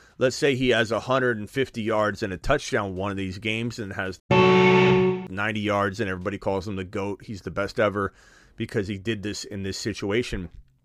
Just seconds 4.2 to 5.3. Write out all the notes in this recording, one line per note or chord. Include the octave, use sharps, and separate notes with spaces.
C2 F#3 A4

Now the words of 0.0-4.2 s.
let's say he has 150 yards and a touchdown one of these games and has